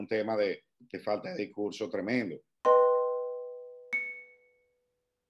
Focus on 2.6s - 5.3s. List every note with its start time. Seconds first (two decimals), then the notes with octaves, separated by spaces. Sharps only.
2.65 B4 D#5 G5 C6
3.93 C#7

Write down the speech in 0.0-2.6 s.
tema de, de falta de discurso tremendo.